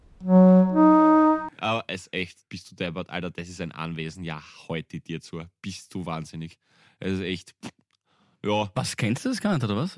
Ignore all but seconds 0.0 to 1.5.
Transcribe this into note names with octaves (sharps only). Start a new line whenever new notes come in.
F#3
D#4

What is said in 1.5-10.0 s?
Aber es echt, bist du deppert, Alter, das ist ein Anwesen. Ja, heute dir zu. Bist du wahnsinnig. Es ist echt. Ja, Was, kennst du das gar nicht, oder was?